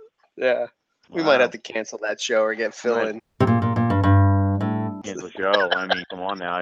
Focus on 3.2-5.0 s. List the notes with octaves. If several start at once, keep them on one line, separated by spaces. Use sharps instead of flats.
C3
A#2
A#2
A#2
G2
G2
A2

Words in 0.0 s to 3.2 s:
Yeah. We might have to cancel that show or get Phil in.